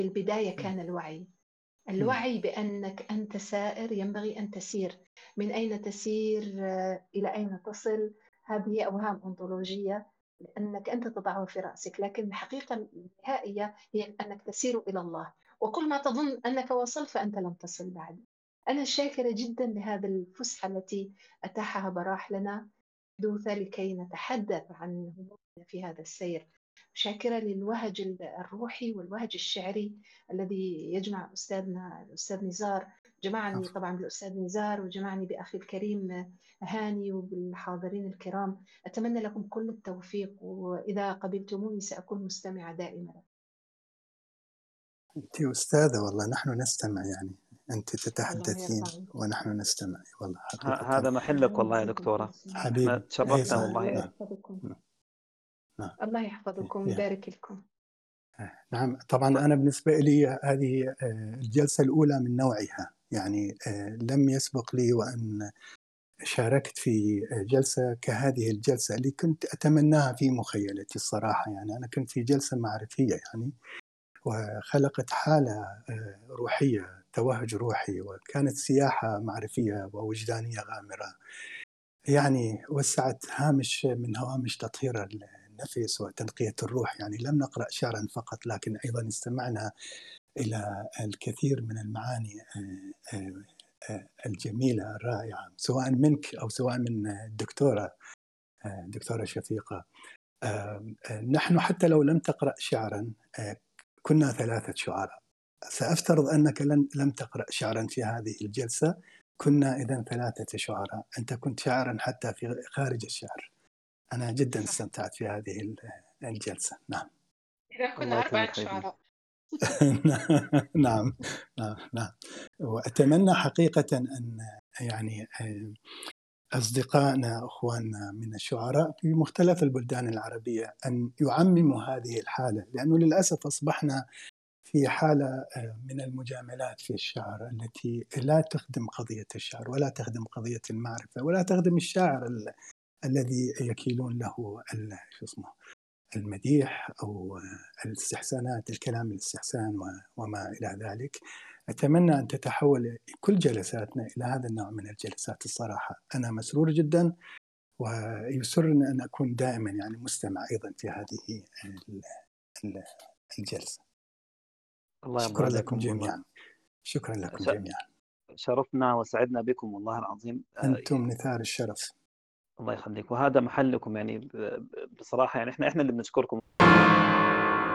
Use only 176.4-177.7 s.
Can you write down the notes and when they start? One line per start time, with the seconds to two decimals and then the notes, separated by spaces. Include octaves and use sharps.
176.60 A1 G#2 F3